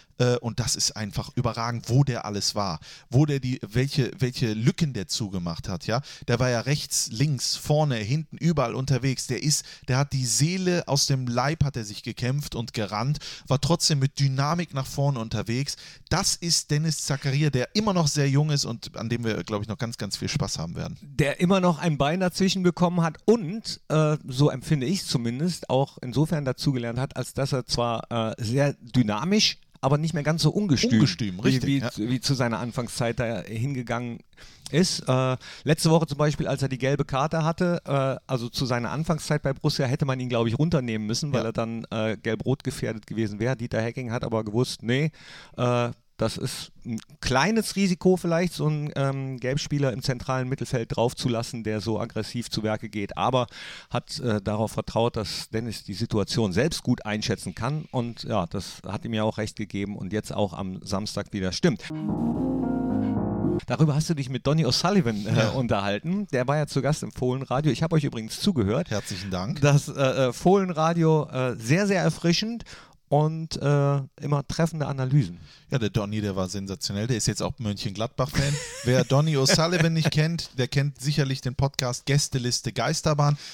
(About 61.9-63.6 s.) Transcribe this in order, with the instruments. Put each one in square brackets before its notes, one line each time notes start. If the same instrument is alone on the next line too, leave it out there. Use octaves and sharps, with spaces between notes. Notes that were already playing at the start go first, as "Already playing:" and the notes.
Already playing: [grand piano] D#3
[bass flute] G#3
[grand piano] A#1
[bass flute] A#3
[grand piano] A#1 [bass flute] C4
[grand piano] A#3
G#2
A#1
[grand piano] D#3 [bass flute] F4